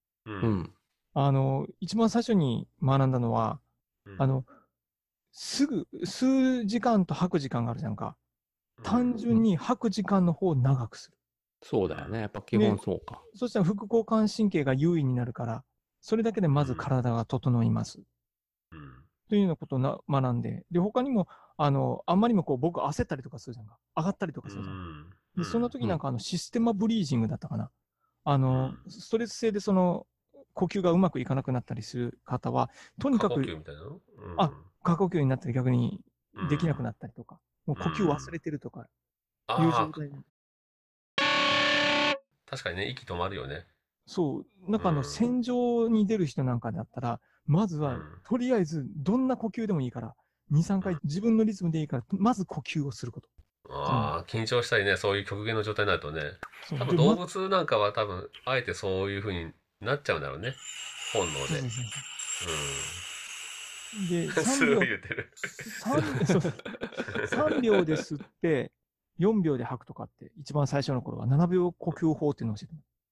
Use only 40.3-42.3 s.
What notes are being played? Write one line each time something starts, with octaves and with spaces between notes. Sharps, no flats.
D4 C#5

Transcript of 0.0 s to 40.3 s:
う。うんん。あの、一番最初に学んだのは、うんあ、の、すぐ、吸う時間と吐く時間があるじゃんか。単純に吐く時間の方を長くする。そうだよね。やっぱ基本そうか。そしたら副交感神経が優位になるから、それだけでまず体が整います。うん。というようなことをな学んで、で、他にも、あの、あんまりにもこう、僕焦ったりとかするじゃんか。上がったりとかするじゃん。うんで、その時なんかあの、システマブリージングだったかな。あの、ストレス性でその、呼吸がうまくいかなくなったりする方は、とにか過呼吸くみたいなの？あ、過呼吸になったり逆にできなくなっったりとか、もう呼吸忘れてるとかたいう状態に。